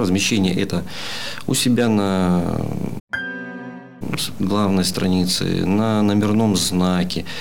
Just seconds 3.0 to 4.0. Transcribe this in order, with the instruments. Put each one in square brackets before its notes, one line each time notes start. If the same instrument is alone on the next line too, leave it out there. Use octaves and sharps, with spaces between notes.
[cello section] C3 F#3 B3 [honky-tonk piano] G6